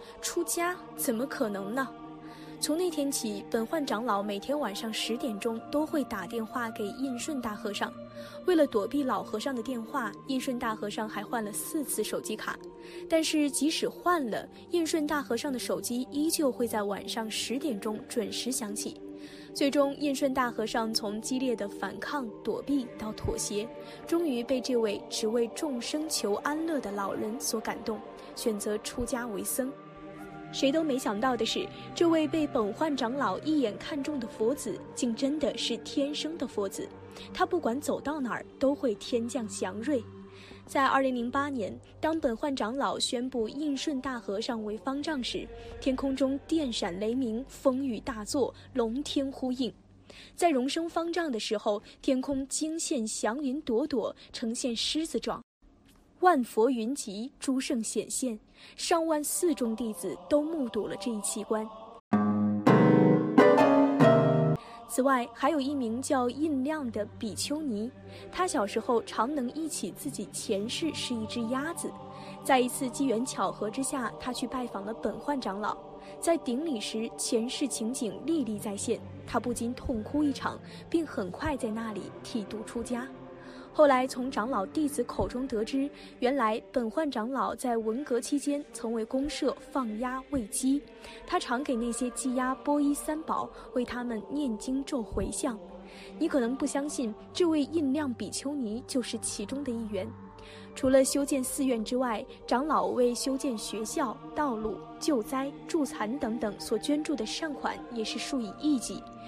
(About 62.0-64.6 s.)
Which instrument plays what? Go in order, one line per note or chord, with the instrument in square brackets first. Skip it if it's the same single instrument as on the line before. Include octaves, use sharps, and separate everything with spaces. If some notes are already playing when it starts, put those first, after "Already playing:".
[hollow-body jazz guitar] G#2
C3 D#3 F#3 G#3 A3 B3
C4 G#4 B4 C5 D5
C#4 D5 D#5 F5 A5
D#2 C3 A#3 D#5 E5